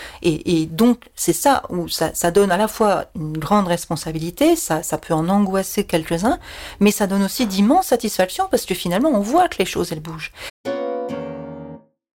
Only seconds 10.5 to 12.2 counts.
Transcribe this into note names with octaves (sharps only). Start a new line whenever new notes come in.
A#3 B3 C#4 F4 B4 C#5
E2 D#3 A#3 C#4